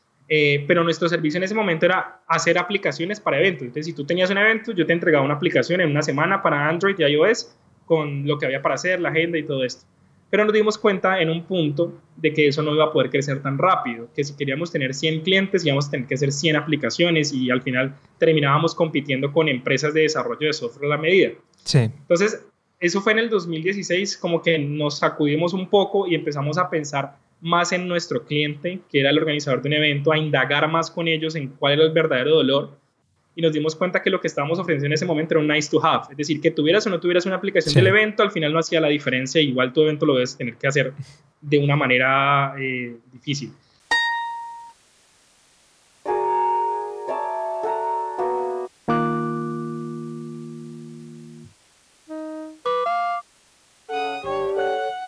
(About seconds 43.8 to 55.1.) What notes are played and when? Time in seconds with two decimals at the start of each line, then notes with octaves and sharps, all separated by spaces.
43.91 A#5
46.06 F#4 G#4 A#4 D5
47.08 C#5 D5 E5 A5
47.63 A4 F#5 A#5
48.18 A#3 B3 F#4
48.88 D#3 A#3 F4 D6 F#6
52.09 D#4
52.66 B4 D6
52.86 F5
53.90 C#3 A4 F#5 D#6
54.24 G#1 G2 D4 G4 C#5
54.57 A4 C#5 F#5 F#6